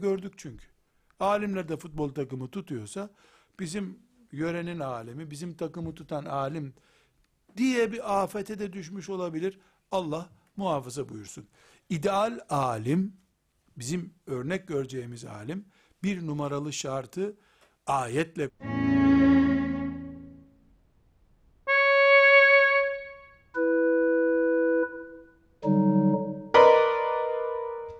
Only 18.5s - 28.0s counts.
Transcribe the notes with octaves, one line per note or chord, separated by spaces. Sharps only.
E2 A2 C#4
C#5
E4 B4
D3 F#3 G3 D#4
A#4 B4 D5 D#5 B5 C6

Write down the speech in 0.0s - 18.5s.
gördük çünkü. Alimler de futbol takımı tutuyorsa bizim yörenin alemi, bizim takımı tutan alim diye bir afete de düşmüş olabilir. Allah muhafaza buyursun. İdeal alim, bizim örnek göreceğimiz alim, bir numaralı şartı ayetle